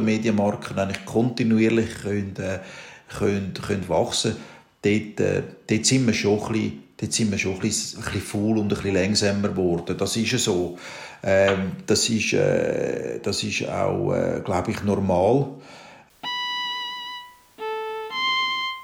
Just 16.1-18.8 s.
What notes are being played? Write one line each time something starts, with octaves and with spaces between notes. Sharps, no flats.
B5
A4
C6